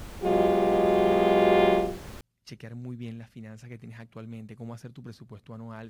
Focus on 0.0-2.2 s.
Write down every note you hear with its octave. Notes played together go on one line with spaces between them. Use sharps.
B2 F#3 G#3 F4 G4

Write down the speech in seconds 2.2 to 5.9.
chequear muy bien las finanzas que tienes actualmente, cómo hacer tu presupuesto anual.